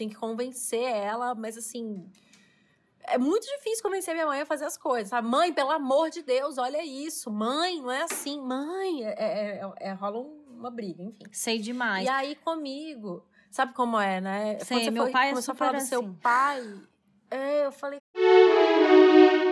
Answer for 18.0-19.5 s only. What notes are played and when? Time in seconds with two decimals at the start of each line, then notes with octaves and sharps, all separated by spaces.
18.14 F#4 A4
18.43 E4 G#4
18.73 D#4 F#4
19.02 D#4 F#4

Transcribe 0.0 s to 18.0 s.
tem que convencer ela, mas assim, é muito difícil convencer minha mãe a fazer as coisas? Mãe, pelo amor de Deus, olha isso. Mãe, não é assim. Mãe, é, é, é, é rola uma briga, enfim. Sei demais. E aí comigo, sabe como é, né? Sei, Quando você meu foi, pai é começou a falar assim. do seu pai. É, eu falei,